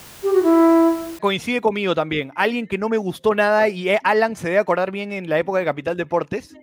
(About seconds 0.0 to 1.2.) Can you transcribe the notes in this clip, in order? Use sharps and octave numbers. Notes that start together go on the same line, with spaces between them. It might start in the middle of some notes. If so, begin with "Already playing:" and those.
G4
F#4
E4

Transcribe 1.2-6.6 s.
Coincide conmigo también. Alguien que no me gustó nada y eh, Alan se debe acordar bien en la época de Capital Deportes,